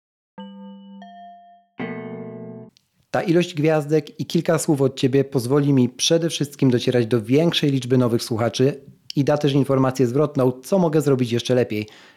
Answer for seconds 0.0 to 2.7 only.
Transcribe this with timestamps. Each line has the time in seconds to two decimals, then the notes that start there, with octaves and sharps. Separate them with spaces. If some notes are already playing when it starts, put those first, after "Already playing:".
0.38 G3 F#7
1.02 F5
1.80 B2 F3 A3 A#3 A#4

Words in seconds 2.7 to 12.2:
Ta ilość gwiazdek i kilka słów od Ciebie pozwoli mi przede wszystkim docierać do większej liczby nowych słuchaczy i da też informację zwrotną, co mogę zrobić jeszcze lepiej,